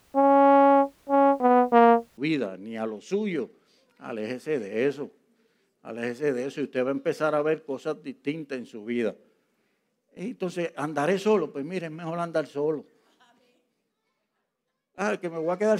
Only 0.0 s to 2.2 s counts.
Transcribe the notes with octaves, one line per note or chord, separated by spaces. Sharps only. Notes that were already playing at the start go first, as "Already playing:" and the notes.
C#4
C#4
B3
A#3